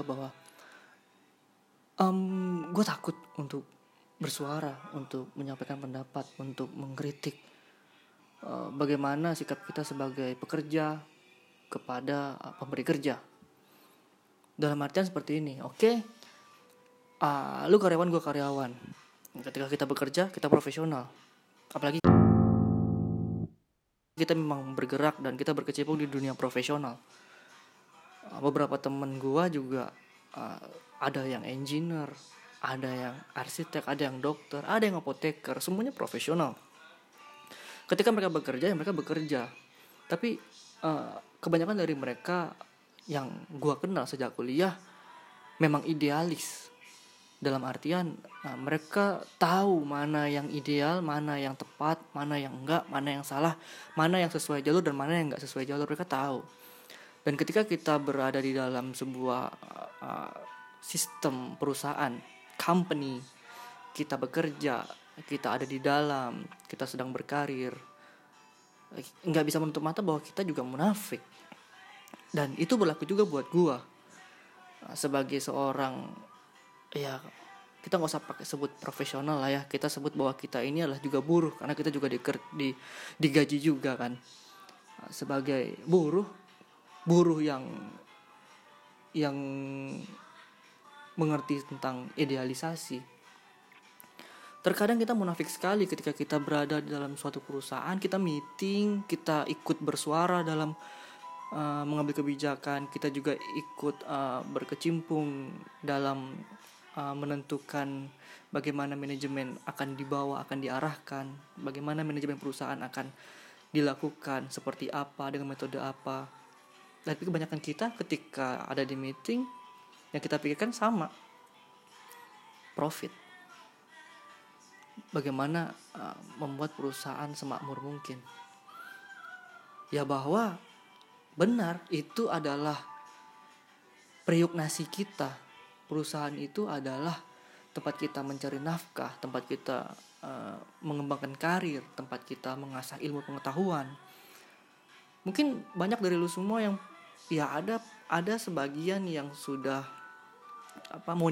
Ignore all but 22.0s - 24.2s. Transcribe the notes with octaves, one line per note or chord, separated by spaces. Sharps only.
A1 F2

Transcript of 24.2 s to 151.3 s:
kita memang bergerak dan kita berkecimpung di dunia profesional. Uh, beberapa temen gue juga uh, ada yang engineer ada yang arsitek ada yang dokter ada yang apoteker semuanya profesional. Ketika mereka bekerja ya mereka bekerja. Tapi uh, kebanyakan dari mereka yang gue kenal sejak kuliah memang idealis dalam artian nah, mereka tahu mana yang ideal mana yang tepat mana yang enggak mana yang salah mana yang sesuai jalur dan mana yang enggak sesuai jalur. Mereka tahu. Dan ketika kita berada di dalam sebuah uh, sistem perusahaan company kita bekerja kita ada di dalam kita sedang berkarir nggak bisa menutup mata bahwa kita juga munafik. Dan itu berlaku juga buat gua. Sebagai seorang ya kita nggak usah pakai sebut profesional lah ya. Kita sebut bahwa kita ini adalah juga buruh karena kita juga di, di digaji juga kan. Sebagai buruh buruh yang yang mengerti tentang idealisasi. Terkadang kita munafik sekali ketika kita berada di dalam suatu perusahaan kita meeting kita ikut bersuara dalam uh, mengambil kebijakan kita juga ikut uh, berkecimpung dalam uh, menentukan bagaimana manajemen akan dibawa, akan diarahkan, bagaimana manajemen perusahaan akan dilakukan, seperti apa, dengan metode apa. Tapi kebanyakan kita ketika ada di meeting, yang kita pikirkan sama, profit. Bagaimana uh, membuat perusahaan semakmur mungkin. Ya bahwa benar itu adalah periuk nasi kita perusahaan itu adalah tempat kita mencari nafkah, tempat kita uh, mengembangkan karir, tempat kita mengasah ilmu pengetahuan. Mungkin banyak dari lu semua yang ya ada ada sebagian yang sudah apa